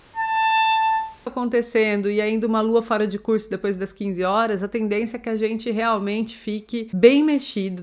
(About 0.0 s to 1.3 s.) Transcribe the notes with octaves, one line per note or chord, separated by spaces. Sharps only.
A5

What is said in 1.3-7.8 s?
acontecendo e ainda uma lua fora de curso depois das 15 horas, a tendência é que a gente realmente fique bem mexido